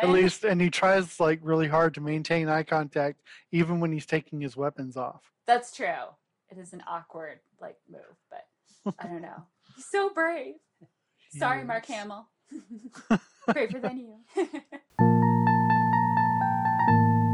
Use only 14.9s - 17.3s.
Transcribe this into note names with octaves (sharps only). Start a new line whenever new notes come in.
A#2 F3 A#3 A5
A#5
A5
A5
A#5
A5
G5
A5
A#5
A2 E3 A#3 A5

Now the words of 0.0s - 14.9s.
At least, and he tries like really hard to maintain eye contact even when he's taking his weapons off. That's true. It is an awkward like move, but I don't know. He's so brave. Sorry, Mark Hamill. Braver than you.